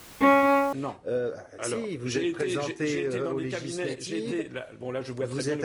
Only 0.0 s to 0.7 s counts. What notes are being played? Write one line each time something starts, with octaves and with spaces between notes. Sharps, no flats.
C#4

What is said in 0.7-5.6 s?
Non. Euh, Alors, si, vous êtes été, présenté euh, là, bon, là, je vois Vous êtes